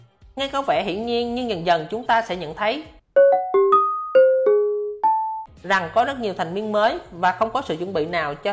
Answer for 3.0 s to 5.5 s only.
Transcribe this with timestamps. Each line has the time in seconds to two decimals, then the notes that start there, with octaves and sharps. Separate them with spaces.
3.16 C#5
3.32 F#5
3.54 G4
3.72 D#6
4.15 C5
4.46 G#4
5.04 A5